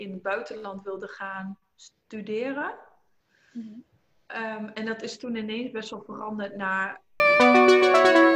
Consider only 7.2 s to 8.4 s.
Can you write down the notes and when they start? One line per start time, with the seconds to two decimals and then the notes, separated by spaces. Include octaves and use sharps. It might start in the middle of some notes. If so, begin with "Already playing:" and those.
Already playing: D5
7.40 B3
7.54 F#4
7.68 F#4
7.82 F#4 C#5
7.94 E4
8.05 F#4
8.15 E4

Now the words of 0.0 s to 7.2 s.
in het buitenland wilden gaan studeren. Ehm, en dat is toen ineens best wel veranderd naar